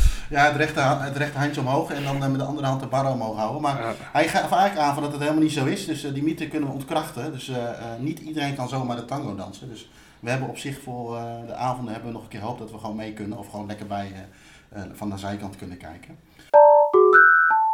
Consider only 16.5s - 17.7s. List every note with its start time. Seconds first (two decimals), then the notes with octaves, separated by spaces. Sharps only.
16.54 D5 A5 A#5
16.93 F#4 G#4 D6
17.13 E6 F#6 G6
17.51 A5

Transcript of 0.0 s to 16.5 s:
ja, het rechte, het rechte handje omhoog en dan eh, met de andere hand de bar omhoog houden. Maar Ja. hij gaf eigenlijk aan van dat het helemaal niet zo is. Dus eh, die mythe kunnen we ontkrachten. Dus eh, eh, niet iedereen kan zomaar de tango dansen. Dus we hebben op zich voor eh, de avonden hebben we nog een keer hoop dat we gewoon mee kunnen. Of gewoon lekker bij eh, eh, van de zijkant kunnen kijken.